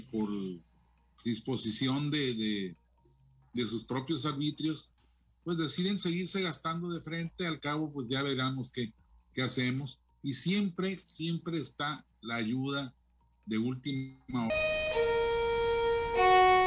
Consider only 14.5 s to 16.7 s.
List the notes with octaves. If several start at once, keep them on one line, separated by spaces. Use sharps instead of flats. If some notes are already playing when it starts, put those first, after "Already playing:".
Already playing: D#5
A#4
F#4